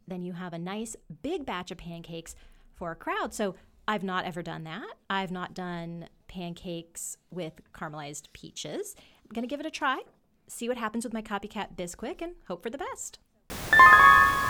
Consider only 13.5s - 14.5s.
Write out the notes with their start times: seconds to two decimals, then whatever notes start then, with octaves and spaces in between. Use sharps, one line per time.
13.73 A6
13.79 C6
13.86 D#6
13.93 G#6
13.99 C#6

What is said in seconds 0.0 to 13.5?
Then you have a nice big batch of pancakes for a crowd. So I've not ever done that. I've not done pancakes with caramelized peaches. I'm going to give it a try, see what happens with my copycat Bisquick, and hope for the best.